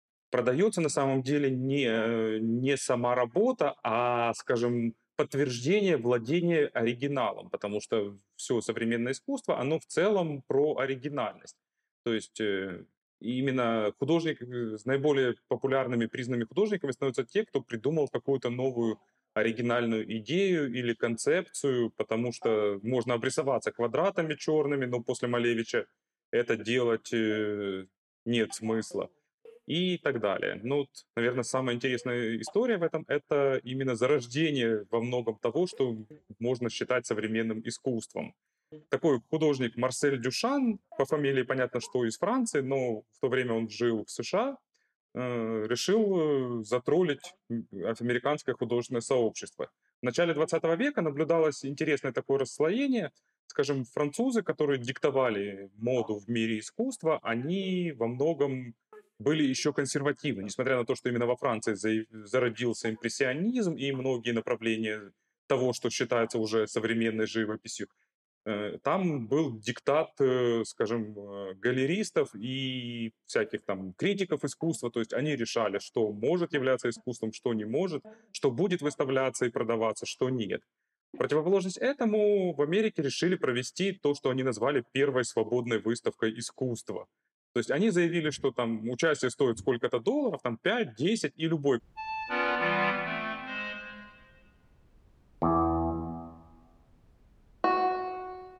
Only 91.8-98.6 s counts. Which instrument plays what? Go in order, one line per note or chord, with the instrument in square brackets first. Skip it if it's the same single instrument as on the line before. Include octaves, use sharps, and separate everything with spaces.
[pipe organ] A5
B3 C#4 F4 A#4 B4 D5
E3 G3 B3 F4
A3 C4
G#3 C5
[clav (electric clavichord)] E2
[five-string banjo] F#4